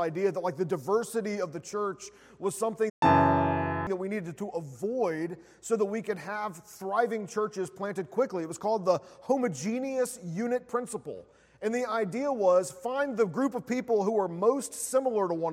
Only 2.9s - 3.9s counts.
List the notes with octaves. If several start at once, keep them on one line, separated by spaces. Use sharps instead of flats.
F#2 C#3 E3 A5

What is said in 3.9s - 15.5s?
that we needed to avoid so that we could have thriving churches planted quickly. It was called the homogeneous unit principle. And the idea was find the group of people who are most similar to one